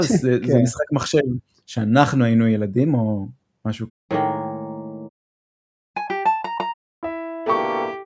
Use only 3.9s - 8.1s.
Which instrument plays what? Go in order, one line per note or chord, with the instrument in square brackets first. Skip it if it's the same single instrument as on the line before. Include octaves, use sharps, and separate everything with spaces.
[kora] A2 D#3 G#3 A#3
[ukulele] G#5
G4
A5
A#5
A#5
[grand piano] E4 E5
[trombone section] B2 D3 A#3 [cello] G4 [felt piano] A4 G5 C#6